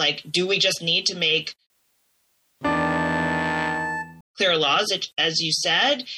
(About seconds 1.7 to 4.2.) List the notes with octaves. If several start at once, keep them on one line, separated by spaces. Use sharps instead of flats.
E2 D#3 D4 A5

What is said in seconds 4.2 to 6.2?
clear laws, as you said?